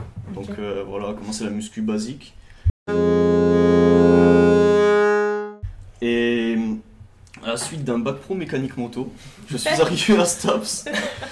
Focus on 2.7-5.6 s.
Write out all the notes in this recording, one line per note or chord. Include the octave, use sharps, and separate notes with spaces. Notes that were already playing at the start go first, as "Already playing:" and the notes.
F2 G#3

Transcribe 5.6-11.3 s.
Et à la suite d'un bac pro mécanique moto, je suis arrivé à Staps.